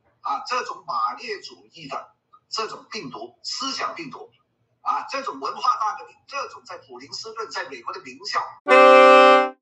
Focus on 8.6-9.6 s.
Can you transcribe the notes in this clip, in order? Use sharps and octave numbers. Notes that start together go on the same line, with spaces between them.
C4 D4 G4 C5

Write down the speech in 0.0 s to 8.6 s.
啊，这种马列主义的这种病毒思想病毒，啊，这种文化大革命，这种在普林斯顿在美国的名校。